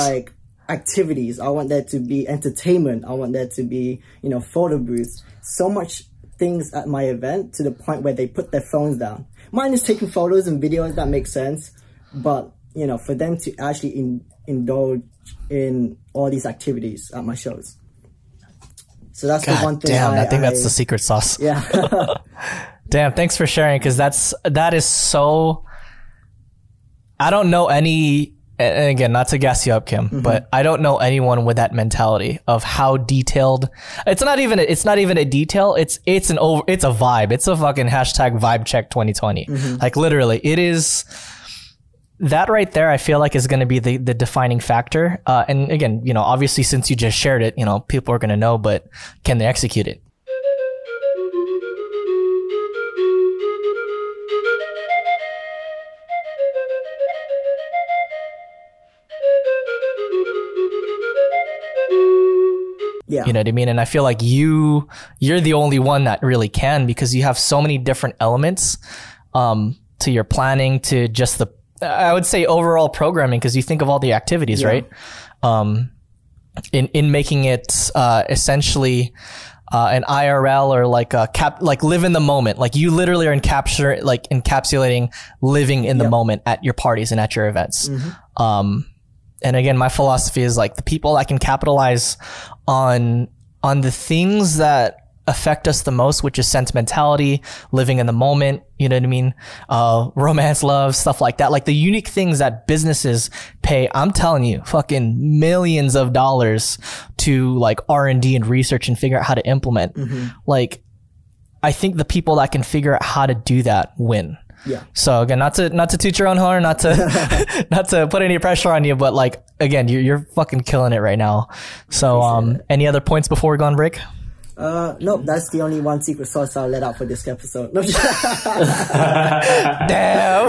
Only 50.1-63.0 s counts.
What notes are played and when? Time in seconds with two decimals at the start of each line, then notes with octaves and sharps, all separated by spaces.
50.27 C5
50.42 C#5
50.57 C5
50.86 A#4
51.01 C#5
51.15 F#4
51.31 F4
51.45 F#4
51.60 A#4
51.76 G#4
51.91 G#4
52.05 F#4
52.50 G#4
52.73 A#4
52.95 F#4
53.39 G#4
53.62 G#4
53.74 A#4
53.86 G#4
54.29 G#4
54.43 A#4
54.59 D#5
54.74 D#5
54.88 F5
55.04 F5
55.18 D#5
56.09 F5
56.23 D#5
56.37 C#5
56.53 C5
56.68 C5
56.83 D#5
56.98 C#5
57.07 F5
57.12 D#5
57.28 C#5
57.43 C#5
57.57 D#5
57.71 F5
57.87 F5
58.09 D#5
59.10 D#5
59.21 C#5
59.44 C5
59.65 A#4
59.80 C5
59.96 G#4
60.10 F#4
60.24 A#4
60.33 G#4
60.55 F#4
60.70 G#4
60.81 A#4
60.85 G#4
61.00 A#4
61.15 C#5
61.30 F5
61.45 D#5
61.60 D#5
61.74 C5
61.89 F#4
62.79 G#4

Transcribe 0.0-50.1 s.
like activities. I want there to be entertainment. I want there to be you know photo booths. So much things at my event to the point where they put their phones down. Mine is taking photos and videos. That makes sense, but you know for them to actually in, indulge in all these activities at my shows. So that's the one thing. damn, I, I, think that's I- the secret sauce. yeah. Damn, thanks for sharing because that's that is so. I don't know any, and again, not to gas you up, Kim, Mm-hmm. but I don't know anyone with that mentality of how detailed. It's not even. A, it's not even a detail. It's it's an over. It's a vibe. It's a fucking hashtag vibe check 2020. Mm-hmm. Like literally, it is. that right there, I feel like is going to be the, the defining factor. Uh, and again, you know, obviously since you just shared it, you know, people are going to know, but can they execute it?